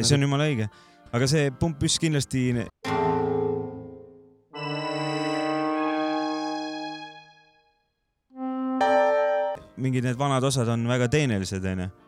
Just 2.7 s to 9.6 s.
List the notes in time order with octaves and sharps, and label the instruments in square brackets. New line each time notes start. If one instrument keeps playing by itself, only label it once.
[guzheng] E2 A2 C4 [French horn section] G#4 A4
[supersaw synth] D3 B5 E7 [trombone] D#3
[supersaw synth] G#5
[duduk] C4
[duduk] A4 [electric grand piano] D5 G5 A#5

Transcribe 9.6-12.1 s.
mingid need vanad osad on väga teenelised onju,